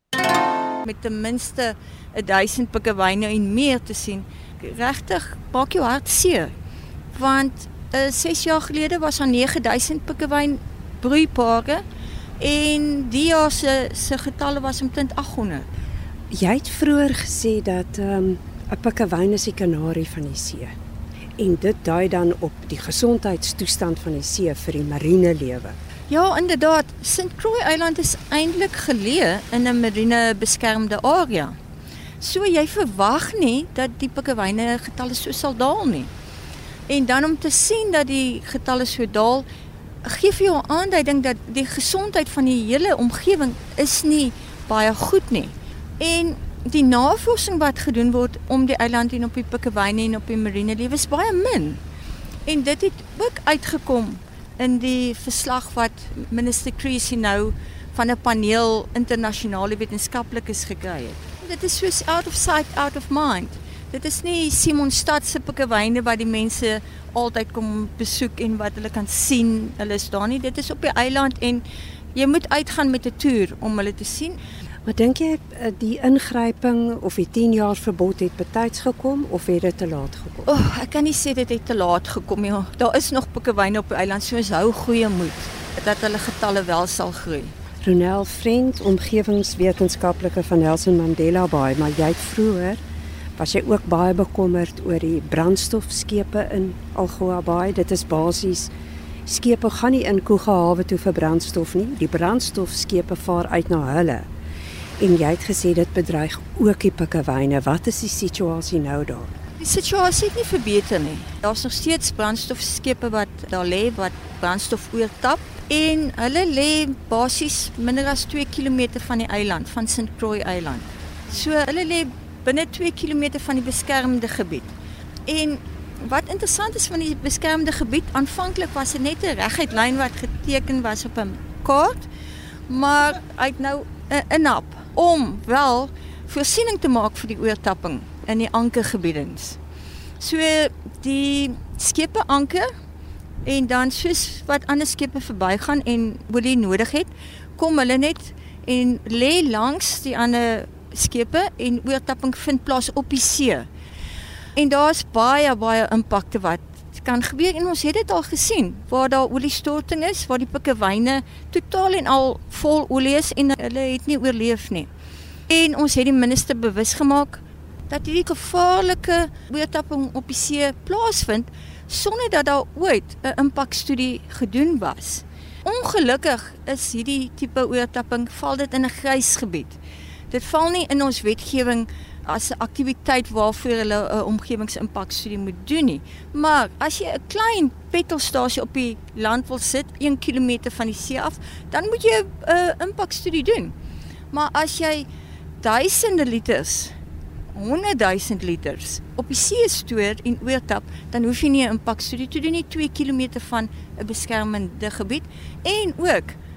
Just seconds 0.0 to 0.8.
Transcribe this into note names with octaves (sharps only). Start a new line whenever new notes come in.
C4
F#4
A3
F4
D#4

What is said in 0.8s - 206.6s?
met ten minste 1000 pikkewyne en meer te sien, regtig maak jou hart seer. Want 6 uh, jaar gelede was daar 9000 pikkewyn broeipare en die jaar se se getalle was omtrent 800. Jy het vroeër gesê dat ehm, 'n um, pikkewyn is die kanarie van die see. En dit dui dan op die gesondheidstoestand van die see vir die marine lewe. Ja, inderdaad, St. Croix Eiland is eintlik geleë in 'n marine beskermde area. So jy verwag nie dat die pikkewyne getalle so sal daal nie. En dan om te sien dat die getalle so daal, gee vir jou 'n aanduiding dat die gesondheid van die hele omgewing is nie baie goed nie. En die navorsing wat gedoen word om die eiland en op die pikkewyne en op die marine lewe is baie min. En dit het ook uitgekom in die verslag wat minister Creasy nou van 'n paneel internasionale wetenskaplikes gekry het. Dit is soos out of sight out of mind. Dit is nie Simonstad se pikkewyne wat die mense altyd kom besoek en wat hulle kan sien. Hulle is daar nie. Dit is op die eiland en jy moet uitgaan met 'n toer om hulle te sien. Wat dink jy eh, die ingryping of die 10 jaar verbod het betyds gekom of het dit te laat gekom? O, oh, ek kan nie sê dit het te laat gekom nie. Daar is nog pikkewyne op die eiland, so ons hou goeie moed dat hulle getalle wel sal groei. Ronel Vriend, omgewingswetenskaplike van Nelson Mandela Bay, maar jy het vroeër was jy ook baie bekommerd oor die brandstofskepe in Algoa Bay. Dit is basies skepe gaan nie in Kuga hawe toe vir brandstof nie. Die brandstofskepe vaar uit na hulle. En jy het gesê dit bedreig ook die pikkewyne. Wat is die situasie nou daar? Die situasie het nie verbeter nie. Daar's nog steeds brandstofskepe wat daar lê wat brandstof oortap en hulle lê basies minder as 2 km van die eiland van St. Croix Eiland. So hulle lê binne 2 km van die beskermde gebied. En wat interessant is van die beskermde gebied, aanvanklik was dit net 'n reguit lyn wat geteken was op 'n kaart, maar uit nou 'n inap om wel voorsiening te maak vir die oortapping in die ankergebiedens. So die skepe anker en dan soos wat ander skepe verbygaan en olie nodig het, kom hulle net en lê langs die ander skepe en oortapping vind plaas op die see. En daar's baie baie impakte wat kan gebeur en ons het dit al gesien waar daar oliestorting is, waar die pikkewyne totaal en al vol olie is en hulle het nie oorleef nie. En ons het die minister bewus gemaak dat hierdie gevaarlike oortapping op die see plaasvind sonder dat daar ooit 'n impakstudie gedoen was. Ongelukkig is hierdie tipe oortapping val dit in 'n grys gebied. Dit val nie in ons wetgewing as 'n aktiwiteit waarvoor hulle 'n omgewingsimpakstudie moet doen nie. Maar as jy 'n klein petrolstasie op die land wil sit, 1 km van die see af, dan moet jy 'n uh, impakstudie doen. Maar as jy duisende liters 100 000 liters op die see stoor en oortap, dan hoef jy nie 'n impakstudie te doen nie 2 km van 'n beskermende gebied en ook